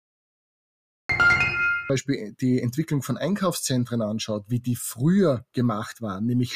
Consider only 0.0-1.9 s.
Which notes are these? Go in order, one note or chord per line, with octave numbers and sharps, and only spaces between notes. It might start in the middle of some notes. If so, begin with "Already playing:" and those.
C7
F6
C7
D#7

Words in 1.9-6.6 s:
Beispiel die Entwicklung von Einkaufszentren anschaut, wie die früher gemacht waren, nämlich